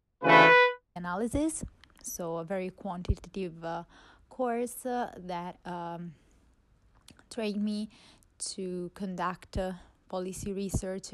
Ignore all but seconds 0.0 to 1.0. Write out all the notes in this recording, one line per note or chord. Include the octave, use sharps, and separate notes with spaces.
D2 C#3 E3 A3 B4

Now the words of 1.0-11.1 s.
analysis, so a very quantitative uh, course uh, that um, trained me to conduct uh, policy research